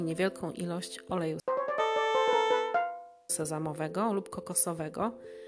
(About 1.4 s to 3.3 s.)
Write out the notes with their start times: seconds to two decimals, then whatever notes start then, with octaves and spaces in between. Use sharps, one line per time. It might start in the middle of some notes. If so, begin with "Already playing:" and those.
1.48 C5
1.57 C#5
1.68 D5
1.78 A4 D#5
1.96 D5
2.15 C5
2.28 B4
2.33 A#4
2.51 B4
2.74 F5